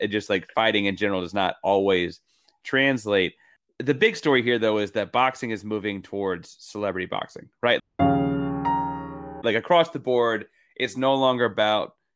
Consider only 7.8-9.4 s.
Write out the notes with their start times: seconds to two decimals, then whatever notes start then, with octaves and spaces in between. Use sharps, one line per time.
7.99 D#2 C#3 F3 F5
8.65 A#5